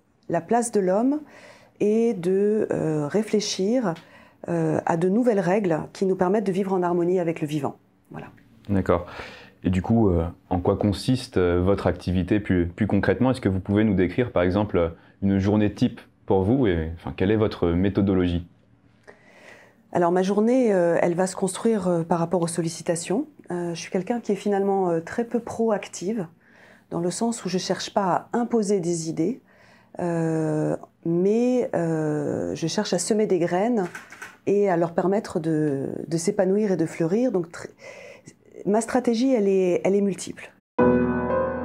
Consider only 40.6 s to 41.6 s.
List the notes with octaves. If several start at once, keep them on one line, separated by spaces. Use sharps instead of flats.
E2 B2 F#3 A#3 B4
C5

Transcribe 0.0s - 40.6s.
la place de l'homme et de euh, réfléchir euh, à de nouvelles règles qui nous permettent de vivre en harmonie avec le vivant. Voilà. D'accord. Et du coup, en quoi consiste votre activité plus, plus concrètement? Est-ce que vous pouvez nous décrire, par exemple, une journée type pour vous et enfin, quelle est votre méthodologie? Alors ma journée, euh, elle va se construire euh, par rapport aux sollicitations. Euh, je suis quelqu'un qui est finalement très peu proactive, dans le sens où je cherche pas à imposer des idées, mais je cherche à semer des graines et à leur permettre de, s'épanouir et de fleurir. Donc ma stratégie, elle est, multiple.